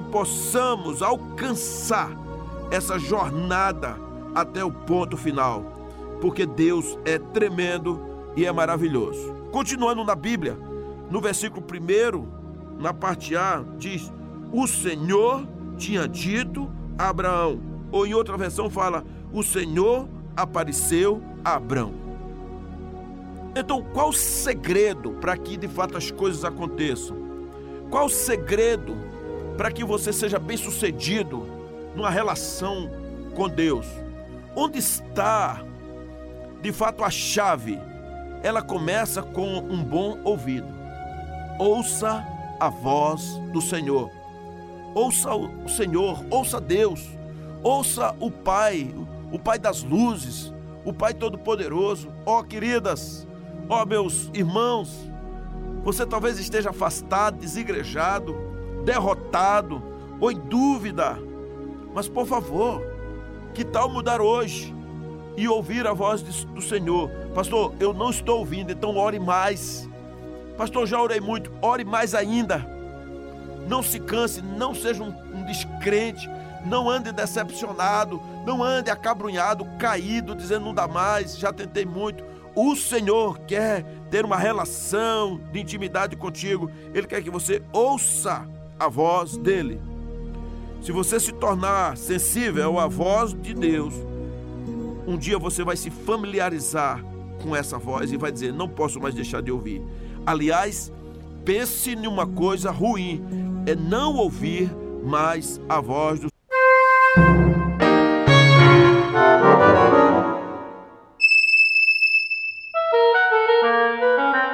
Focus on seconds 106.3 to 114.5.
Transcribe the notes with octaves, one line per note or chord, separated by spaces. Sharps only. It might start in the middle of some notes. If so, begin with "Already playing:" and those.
C5
C#2 E3 F3
A#3 D#4 G4
C#3 C#5 C#6
B1 G2 F4
C3 F4 A4 F#5
D3 F#3 G#3 C4 G4 A#4
F2 G#2 G4 B4 D5
A#2 F3 C4 F#4 C#5
C#4 D4 G#4 A#4
F#2 A2 F#3 B3 E4
E7
E5
A#4
F#5
A4
A#4
A#3
B4
C#4
C4